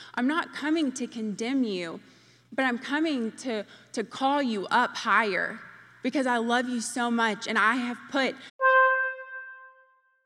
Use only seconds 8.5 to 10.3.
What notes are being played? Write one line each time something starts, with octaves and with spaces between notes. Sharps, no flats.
C5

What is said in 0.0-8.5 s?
I'm not coming to condemn you, but I'm coming to, to call you up higher because I love you so much. And I have put